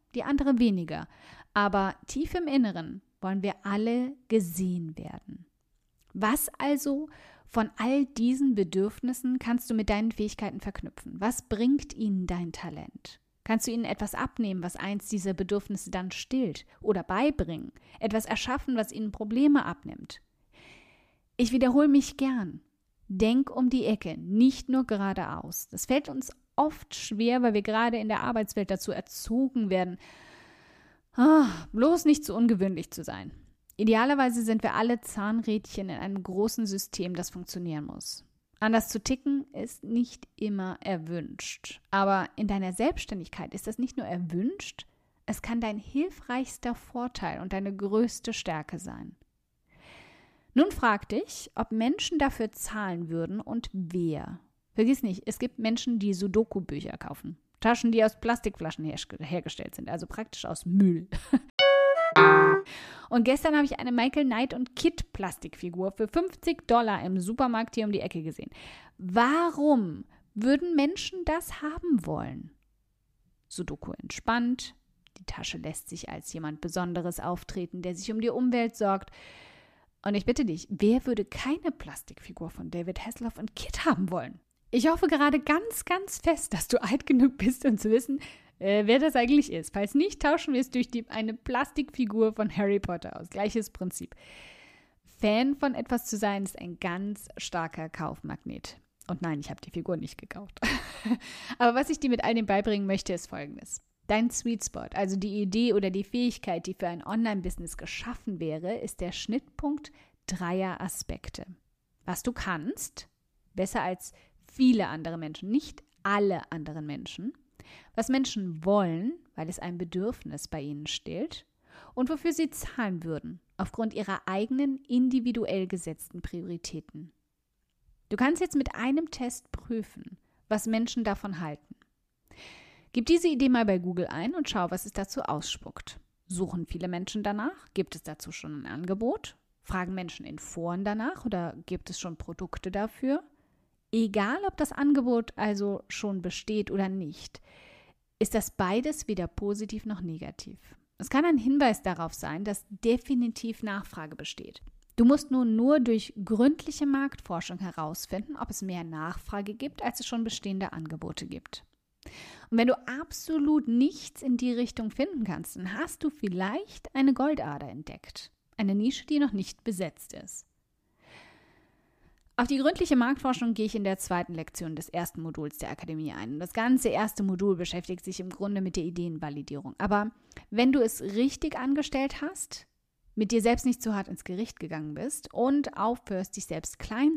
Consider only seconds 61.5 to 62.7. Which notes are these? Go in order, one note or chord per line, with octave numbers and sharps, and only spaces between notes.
C#5 F#5
E5
D#3 F3 G4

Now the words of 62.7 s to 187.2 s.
Und gestern habe ich eine Michael Knight und Kit Plastikfigur für 50 Dollar im Supermarkt hier um die Ecke gesehen. Warum würden Menschen das haben wollen? Sudoku entspannt, die Tasche lässt sich als jemand Besonderes auftreten, der sich um die Umwelt sorgt. Und ich bitte dich, wer würde keine Plastikfigur von David Hasselhoff und Kit haben wollen? Ich hoffe gerade ganz, ganz fest, dass du alt genug bist, um zu wissen, äh, wer das eigentlich ist. Falls nicht, tauschen wir es durch die, eine Plastikfigur von Harry Potter aus. Gleiches Prinzip. Fan von etwas zu sein ist ein ganz starker Kaufmagnet. Und nein, ich habe die Figur nicht gekauft. Aber was ich dir mit all dem beibringen möchte, ist folgendes. Dein Sweet Spot, also die Idee oder die Fähigkeit, die für ein Online-Business geschaffen wäre, ist der Schnittpunkt dreier Aspekte. Was du kannst, besser als viele andere Menschen, nicht alle anderen Menschen, was Menschen wollen, weil es ein Bedürfnis bei ihnen stillt, und wofür sie zahlen würden, aufgrund ihrer eigenen individuell gesetzten Prioritäten. Du kannst jetzt mit einem Test prüfen, was Menschen davon halten. Gib diese Idee mal bei Google ein und schau, was es dazu ausspuckt. Suchen viele Menschen danach? Gibt es dazu schon ein Angebot? Fragen Menschen in Foren danach oder gibt es schon Produkte dafür? Egal, ob das Angebot also schon besteht oder nicht, ist das beides weder positiv noch negativ. Es kann ein Hinweis darauf sein, dass definitiv Nachfrage besteht. Du musst nun nur durch gründliche Marktforschung herausfinden, ob es mehr Nachfrage gibt, als es schon bestehende Angebote gibt. Und wenn du absolut nichts in die Richtung finden kannst, dann hast du vielleicht eine Goldader entdeckt. Eine Nische, die noch nicht besetzt ist. Auf die gründliche Marktforschung gehe ich in der zweiten Lektion des ersten Moduls der Akademie ein. Das ganze erste Modul beschäftigt sich im Grunde mit der Ideenvalidierung. Aber wenn du es richtig angestellt hast, mit dir selbst nicht zu hart ins Gericht gegangen bist und aufhörst, dich selbst klein